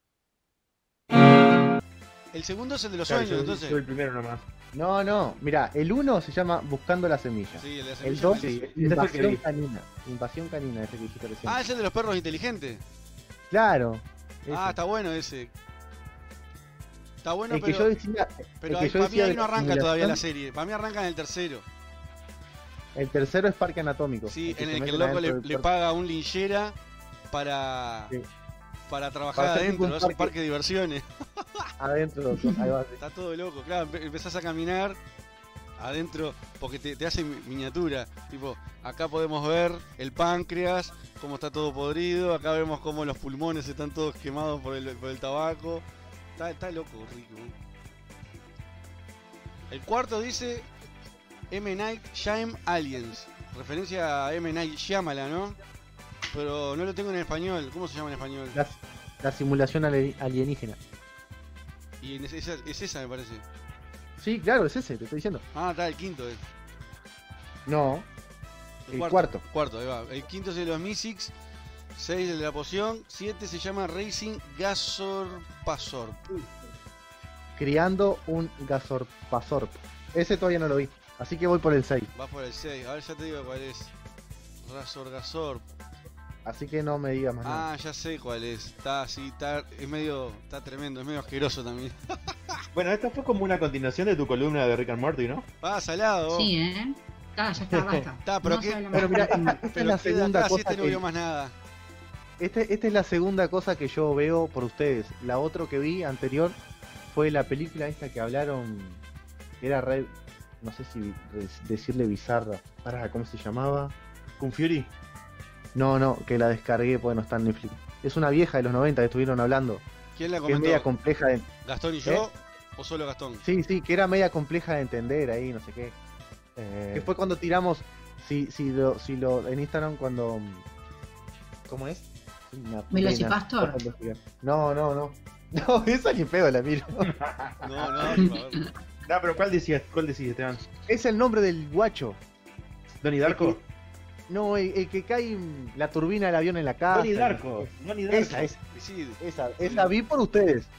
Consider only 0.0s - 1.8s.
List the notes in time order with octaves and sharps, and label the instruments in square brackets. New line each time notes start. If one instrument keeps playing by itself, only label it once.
[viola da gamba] C#3 F3 A#3